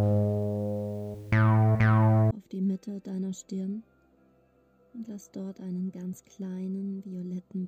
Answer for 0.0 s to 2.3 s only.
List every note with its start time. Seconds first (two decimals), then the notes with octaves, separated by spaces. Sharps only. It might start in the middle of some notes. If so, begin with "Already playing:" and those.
Already playing: G#2
1.32 A2
1.80 A2